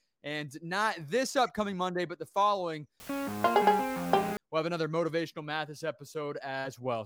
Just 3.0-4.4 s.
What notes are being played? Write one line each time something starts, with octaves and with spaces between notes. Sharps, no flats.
C#4
G#2
A#3 F4
G#4
G3
G#4
C4
F2
G#3 G4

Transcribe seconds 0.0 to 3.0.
and not this upcoming Monday, but the following.